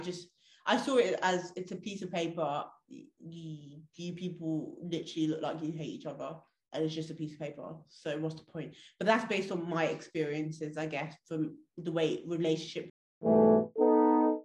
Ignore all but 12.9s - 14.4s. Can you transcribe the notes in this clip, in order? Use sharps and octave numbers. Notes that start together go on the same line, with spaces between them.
G#2 B2 E3 G3 A3
B3 D#4 A4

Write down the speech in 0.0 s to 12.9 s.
just I saw it as it's a piece of paper. You, you people literally look like you hate each other, and it's just a piece of paper. So what's the point? But that's based on my experiences, I guess, from the way relationship